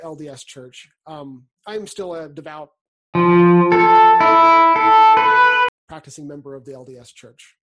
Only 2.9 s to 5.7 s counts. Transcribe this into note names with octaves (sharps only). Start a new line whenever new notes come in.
F3
A4
E4
A4
B4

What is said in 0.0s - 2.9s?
LDS Church, um, I'm still a devout